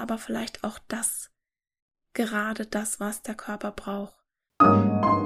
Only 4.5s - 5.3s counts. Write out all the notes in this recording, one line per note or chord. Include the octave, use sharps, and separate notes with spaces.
G#2 G3 A#3 C#4 D#6
C6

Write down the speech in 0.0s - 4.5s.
aber vielleicht auch das gerade das, was der Körper braucht,